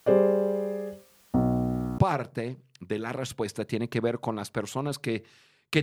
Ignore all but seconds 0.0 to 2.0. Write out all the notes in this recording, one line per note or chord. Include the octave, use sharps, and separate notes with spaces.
G3 G#4 C5 D5
B1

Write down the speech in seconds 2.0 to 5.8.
parte de la respuesta tiene que ver con las personas que, que